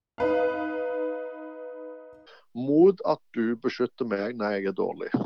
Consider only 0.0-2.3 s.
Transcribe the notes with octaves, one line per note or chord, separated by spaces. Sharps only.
D#4 B4 F5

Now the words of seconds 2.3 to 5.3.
mot at du beskytter meg når jeg er dårlig,